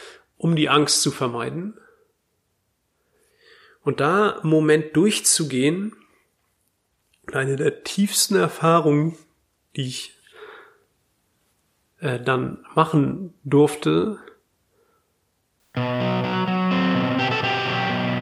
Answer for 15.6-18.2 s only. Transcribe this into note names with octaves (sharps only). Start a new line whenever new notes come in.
B2
F#3
F#3
F#3
C4
B2
B2 G4
A4
B2 G4
F#3
B2